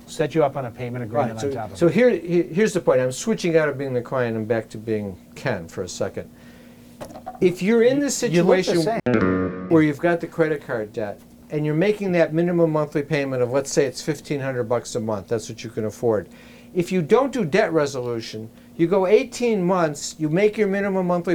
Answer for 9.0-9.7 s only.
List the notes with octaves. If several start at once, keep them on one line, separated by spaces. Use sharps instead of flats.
B2
A2
F#2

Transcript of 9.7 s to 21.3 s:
where you've got the credit card debt, and you're making that minimum monthly payment of let's say it's 1500 bucks a month, that's what you can afford. If you don't do debt resolution, you go 18 months, you make your minimum monthly